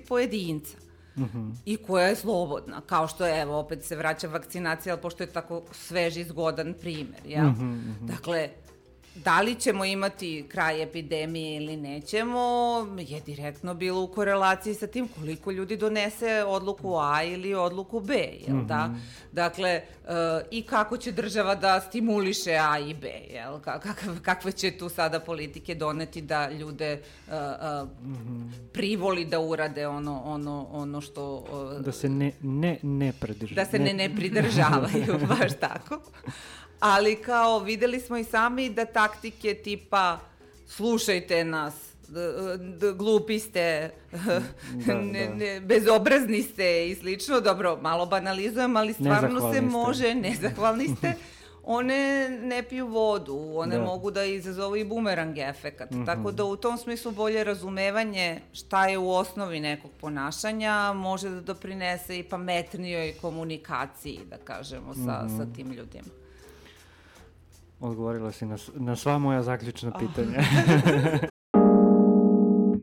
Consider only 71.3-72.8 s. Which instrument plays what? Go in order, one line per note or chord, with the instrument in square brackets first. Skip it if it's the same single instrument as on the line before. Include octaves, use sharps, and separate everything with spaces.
[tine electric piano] G3 G#3 A#3 D4 G#4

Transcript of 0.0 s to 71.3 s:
pojedinca. Mm -hmm. i koja je slobodna, kao što je, evo, opet se vraća vakcinacija, ali pošto je tako sveži, zgodan primer, jel? Mm -hmm. Dakle, da li ćemo imati kraj epidemije ili nećemo je direktno bilo u korelaciji sa tim koliko ljudi donese odluku A ili odluku B, jel mm -hmm. da? Mhm. Dakle, uh, i kako će država da stimuliše A i B, jel? Kakav, kakve će tu sada politike doneti da ljude uh, mm -hmm. privoli da urade ono, ono, ono što... Uh, da se ne, ne, ne pridržavaju. Da se ne, ne pridržavaju, baš tako ali kao videli smo i sami da taktike tipa slušajte nas, glupi ste, da, ne, da. ne, bezobrazni ste i slično, dobro, malo banalizujem, ali stvarno se može, nezahvalni ste, one ne piju vodu, one da. mogu da izazovu i bumerang efekat. Mm -hmm. Tako da u tom smislu bolje razumevanje šta je u osnovi nekog ponašanja može da doprinese i pametnijoj komunikaciji, da kažemo, sa, mm -hmm. sa tim ljudima. Odgovorila si na, na sva moja zaključna oh. pitanja.